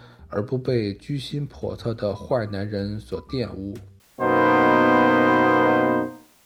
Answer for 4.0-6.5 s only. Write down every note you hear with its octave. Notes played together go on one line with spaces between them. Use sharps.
F#2 B2 A#3 B3 D#4 C5